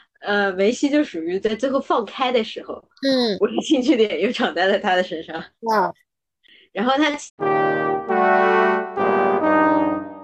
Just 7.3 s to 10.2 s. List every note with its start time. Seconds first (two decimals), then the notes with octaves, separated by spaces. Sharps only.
7.41 C#2 A#2 D#3 G4
8.08 G3 A3 F#4
8.97 G#1 A#2 G3 G#3 B3 G4
9.41 A#1 G2 D4 D#4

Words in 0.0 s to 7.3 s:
呃，梅西就属于在最后放开的时候，嗯，我的兴趣点又长在了他的身上。哇，然后他